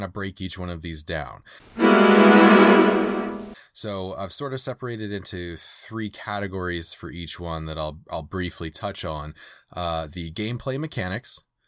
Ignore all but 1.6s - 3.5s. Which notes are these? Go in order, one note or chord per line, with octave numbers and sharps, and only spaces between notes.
G3 G#3 A#3 B3 E4 F#4